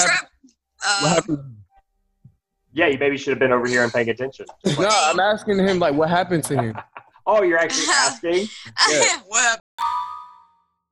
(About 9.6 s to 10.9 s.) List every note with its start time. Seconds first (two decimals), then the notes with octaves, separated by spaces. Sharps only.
9.78 A#5 B5 D6 D#6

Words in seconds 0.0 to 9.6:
What trap. What Uh, happened? Yeah, you maybe should have been over here and paying attention. No, I'm asking him like what happened to him. Oh, you're actually asking? what